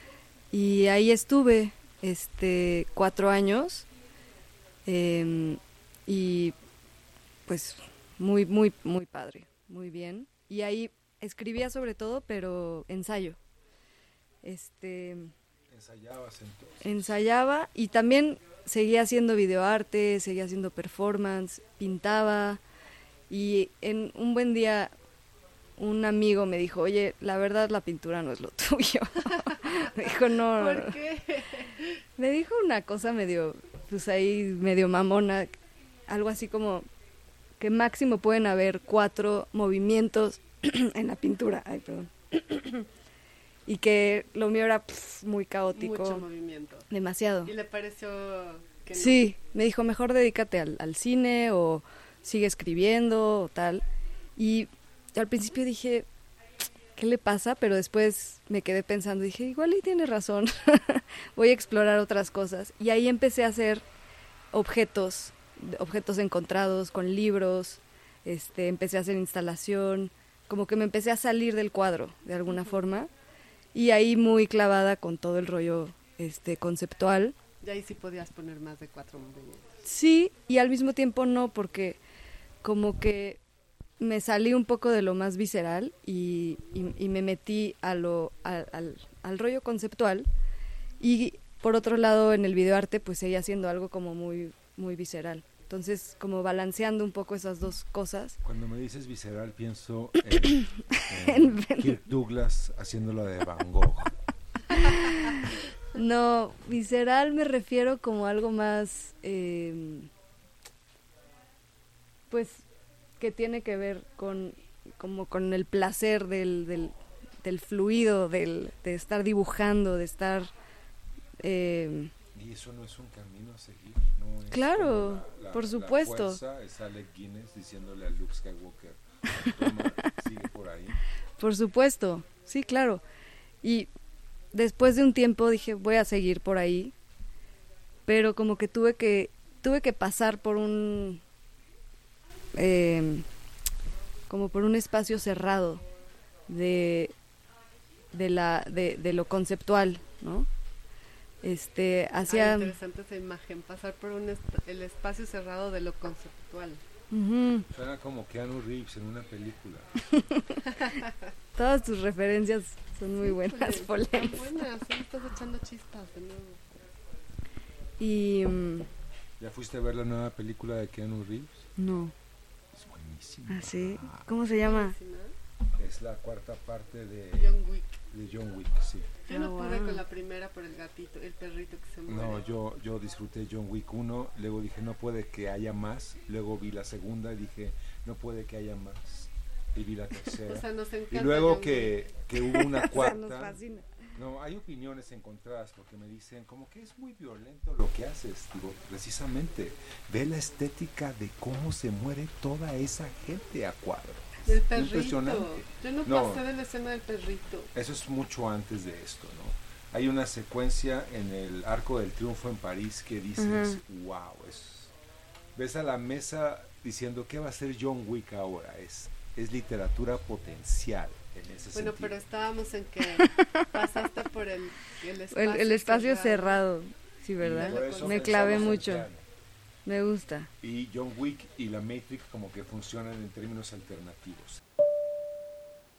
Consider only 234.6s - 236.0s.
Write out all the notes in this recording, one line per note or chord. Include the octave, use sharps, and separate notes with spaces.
D5